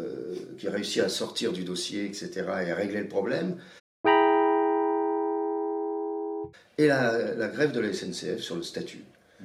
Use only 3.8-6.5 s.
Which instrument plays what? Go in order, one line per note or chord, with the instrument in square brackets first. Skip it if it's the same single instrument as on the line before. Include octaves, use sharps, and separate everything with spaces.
[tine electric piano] E4 G#4 G5 A#5 B5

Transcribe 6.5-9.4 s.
Et la, la grève de la SNCF sur le statut.